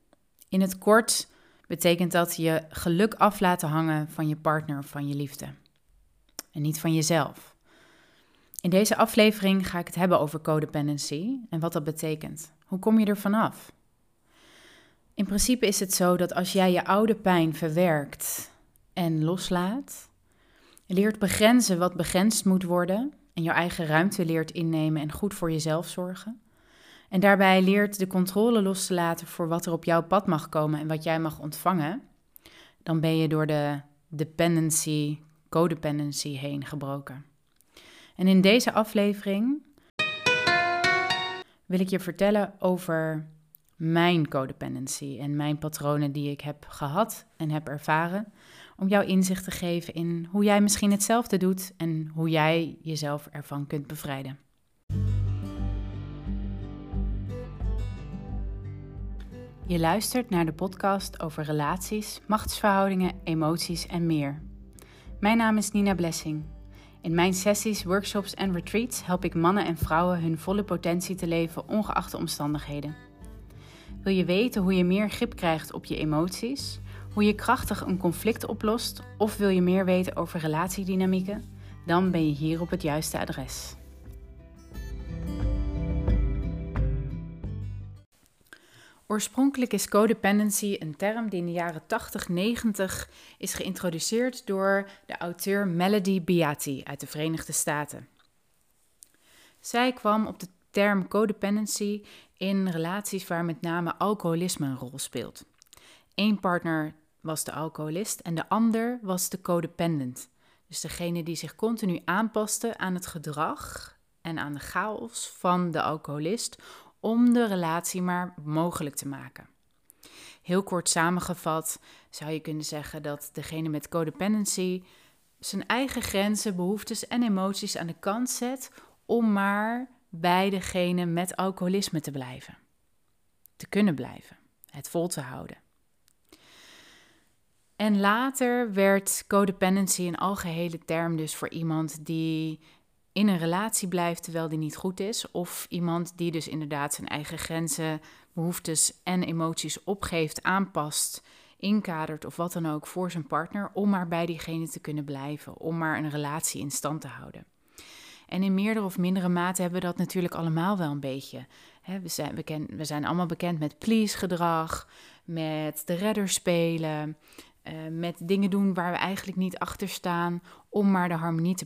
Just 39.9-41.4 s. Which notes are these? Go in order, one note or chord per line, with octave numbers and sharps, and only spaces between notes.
D#5
B4
F4
F#4
A#5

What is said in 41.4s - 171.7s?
wil ik je vertellen over mijn codependency en mijn patronen die ik heb gehad en heb ervaren, om jou inzicht te geven in hoe jij misschien hetzelfde doet en hoe jij jezelf ervan kunt bevrijden. Je luistert naar de podcast over relaties, machtsverhoudingen, emoties en meer. Mijn naam is Nina Blessing. In mijn sessies, workshops en retreats help ik mannen en vrouwen hun volle potentie te leven ongeacht de omstandigheden. Wil je weten hoe je meer grip krijgt op je emoties, hoe je krachtig een conflict oplost of wil je meer weten over relatiedynamieken? Dan ben je hier op het juiste adres. Oorspronkelijk is codependency een term die in de jaren 80-90 is geïntroduceerd door de auteur Melody Beatty uit de Verenigde Staten. Zij kwam op de term codependency in relaties waar met name alcoholisme een rol speelt. Eén partner was de alcoholist en de ander was de codependent. Dus degene die zich continu aanpaste aan het gedrag en aan de chaos van de alcoholist om de relatie maar mogelijk te maken. Heel kort samengevat zou je kunnen zeggen dat degene met codependency zijn eigen grenzen, behoeftes en emoties aan de kant zet om maar bij degene met alcoholisme te blijven. Te kunnen blijven, het vol te houden. En later werd codependency een algehele term dus voor iemand die in een relatie blijft terwijl die niet goed is. Of iemand die dus inderdaad zijn eigen grenzen, behoeftes en emoties opgeeft, aanpast, inkadert of wat dan ook voor zijn partner. Om maar bij diegene te kunnen blijven. Om maar een relatie in stand te houden. En in meerdere of mindere mate hebben we dat natuurlijk allemaal wel een beetje. we, zijn we zijn allemaal bekend met please-gedrag, met de redder spelen, uh, met dingen doen waar we eigenlijk niet achter staan om maar de harmonie te